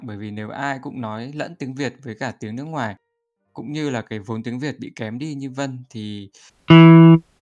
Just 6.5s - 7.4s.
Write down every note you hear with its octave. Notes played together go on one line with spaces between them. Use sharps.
E3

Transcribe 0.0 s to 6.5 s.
bởi vì nếu ai cũng nói lẫn tiếng Việt với cả tiếng nước ngoài cũng như là cái vốn tiếng Việt bị kém đi như Vân thì